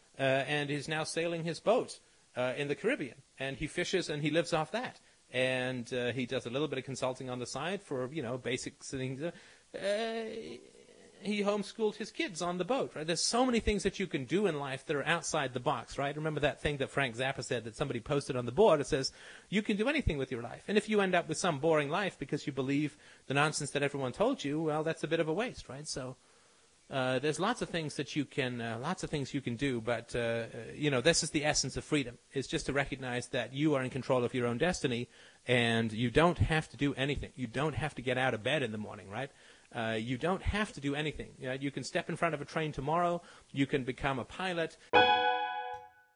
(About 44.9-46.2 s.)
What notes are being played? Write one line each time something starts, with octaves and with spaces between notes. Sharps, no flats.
B4 F#5 G#5 F#6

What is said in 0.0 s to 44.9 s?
uh, and is now sailing his boat uh, in the Caribbean, and he fishes and he lives off that. And uh, he does a little bit of consulting on the side for you know basic things. Uh, he homeschooled his kids on the boat. Right? There's so many things that you can do in life that are outside the box. Right? Remember that thing that Frank Zappa said that somebody posted on the board. It says you can do anything with your life, and if you end up with some boring life because you believe the nonsense that everyone told you, well, that's a bit of a waste, right? So uh, there's lots of things that you can, uh, lots of things you can do, but uh, uh, you know this is the essence of freedom. It's just to recognize that you are in control of your own destiny, and you don't have to do anything. You don't have to get out of bed in the morning, right? Uh, you don't have to do anything. You, know, you, can step in front of a train tomorrow. You can become a pilot.